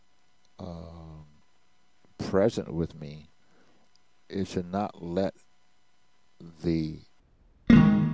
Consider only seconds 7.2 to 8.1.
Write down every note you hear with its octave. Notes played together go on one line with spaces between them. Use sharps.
D#3 G#3 A#3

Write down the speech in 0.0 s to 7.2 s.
uh, present with me, it should not let the